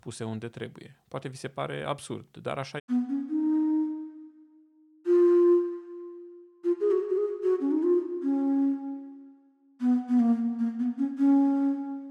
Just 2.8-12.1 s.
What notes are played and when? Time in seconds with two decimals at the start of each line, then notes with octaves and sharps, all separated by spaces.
2.89 B3
3.09 C#4
3.29 D#4
5.06 F4
6.64 F4
6.80 G#4
6.91 F#4
7.10 F#4
7.18 G#4
7.43 F#4
7.61 C#4
7.71 D#4
7.83 F4
8.23 C#4
9.81 B3
10.09 B3
10.19 A#3
10.59 A#3
10.79 B3
10.98 C#4
11.18 C#4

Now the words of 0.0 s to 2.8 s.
puse unde trebuie. Poate vi se pare absurd, dar așa